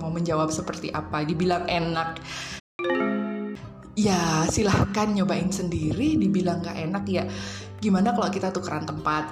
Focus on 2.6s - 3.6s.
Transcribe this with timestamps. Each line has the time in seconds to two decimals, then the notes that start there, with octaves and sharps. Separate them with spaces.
2.79 F4
2.84 C5
2.90 C4
2.95 G#4
3.00 G#3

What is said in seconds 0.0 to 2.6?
mau menjawab seperti apa dibilang enak